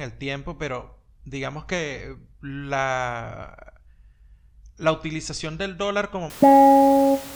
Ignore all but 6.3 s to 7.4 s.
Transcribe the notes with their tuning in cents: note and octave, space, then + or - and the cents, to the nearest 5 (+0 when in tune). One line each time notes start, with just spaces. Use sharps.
C#4 -15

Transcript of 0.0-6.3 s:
el tiempo, pero digamos que la, la utilización del dólar como